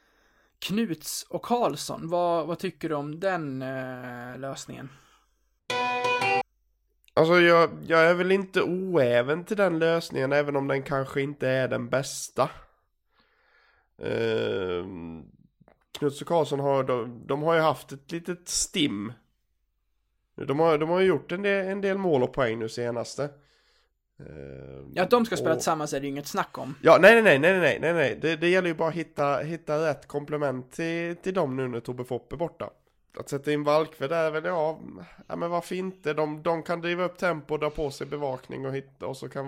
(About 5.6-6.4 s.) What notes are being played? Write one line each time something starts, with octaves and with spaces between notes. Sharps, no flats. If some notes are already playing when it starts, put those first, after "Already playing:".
B3
B4
G4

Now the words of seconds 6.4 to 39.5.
Alltså jag, jag är väl inte oäven till den lösningen även om den kanske inte är den bästa. Eh, Knuts och Karlsson har, de, de har ju haft ett litet stim. De har, de har ju gjort en del, en del mål och poäng nu senaste. Uh, Ja, att de ska spela och- tillsammans är det ju inget snack om. Ja, nej, nej, nej, nej, nej, nej, det, det gäller ju bara att hitta, hitta rätt komplement till, till dem nu när Tobbe Fopp är borta. Att sätta in Valkve där är väl, ja, ja men varför inte? De, de kan driva upp tempo, dra på sig bevakning och hitta, och så kan